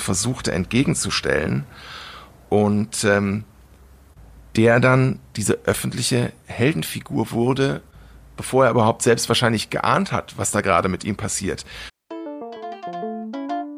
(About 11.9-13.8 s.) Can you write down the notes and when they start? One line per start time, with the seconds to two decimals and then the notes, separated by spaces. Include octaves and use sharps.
12.10 E4 A4
12.26 D4
12.41 A#3
12.52 A3 E4
12.62 F4
12.72 G4
12.83 F4
12.87 F3
12.93 F4
13.02 A3
13.33 C#4 E4
13.49 D4 F4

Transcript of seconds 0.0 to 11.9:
versuchte entgegenzustellen und ähm, der dann diese öffentliche Heldenfigur wurde, bevor er überhaupt selbst wahrscheinlich geahnt hat, was da gerade mit ihm passiert.